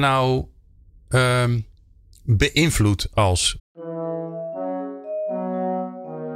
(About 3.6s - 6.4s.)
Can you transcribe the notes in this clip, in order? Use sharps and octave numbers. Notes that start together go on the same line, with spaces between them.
E3 D#4
A4
E5
F#3 C#4
G#4
D#5
F#3 B3
F#4
C#5
D#3 B3